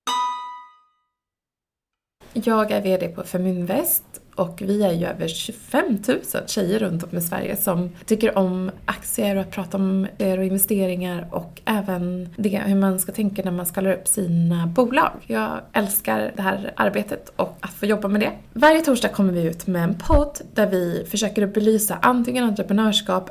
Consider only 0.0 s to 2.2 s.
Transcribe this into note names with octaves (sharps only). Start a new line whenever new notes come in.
B5 D#6